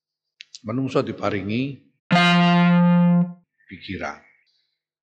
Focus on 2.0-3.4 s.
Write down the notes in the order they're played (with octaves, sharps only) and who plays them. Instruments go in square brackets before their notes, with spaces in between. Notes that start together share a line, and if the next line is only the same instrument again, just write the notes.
[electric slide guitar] F3 F5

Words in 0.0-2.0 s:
manungsa diparingi